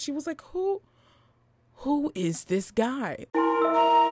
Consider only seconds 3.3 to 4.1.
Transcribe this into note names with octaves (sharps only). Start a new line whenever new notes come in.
E4 A#4 G#5 C6
E5 E6
A#5